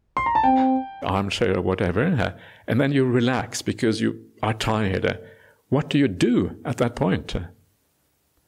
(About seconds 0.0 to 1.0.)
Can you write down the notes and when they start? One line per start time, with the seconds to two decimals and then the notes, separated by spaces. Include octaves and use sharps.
0.17 C6
0.26 A#5
0.35 A5
0.44 C4 G5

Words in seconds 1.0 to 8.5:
armchair or whatever, uh, and then you relax because you are tired? what do you do at that point?